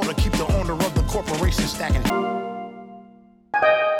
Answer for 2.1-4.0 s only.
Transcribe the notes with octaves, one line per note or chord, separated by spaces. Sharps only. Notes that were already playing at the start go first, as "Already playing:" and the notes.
Already playing: G3 A#3 F4 F5
G#5
D#5 G5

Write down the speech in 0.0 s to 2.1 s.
to keep the owner of the corporation stacking